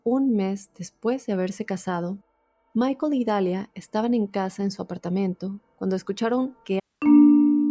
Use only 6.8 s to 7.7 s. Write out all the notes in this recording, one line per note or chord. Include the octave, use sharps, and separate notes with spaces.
A#3 D4